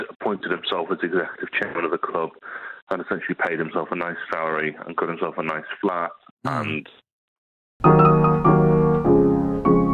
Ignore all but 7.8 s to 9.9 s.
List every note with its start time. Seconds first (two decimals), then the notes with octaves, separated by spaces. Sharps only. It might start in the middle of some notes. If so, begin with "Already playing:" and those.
7.84 D#2 D#3 F#3 A#3 D#6
7.99 E6
8.05 D#6
8.24 D#6
8.44 D#2 D#3 F#3 A#3 D6
9.05 F2 C#3 F3 G#3
9.65 F2 C#3 F3 G#3 C#6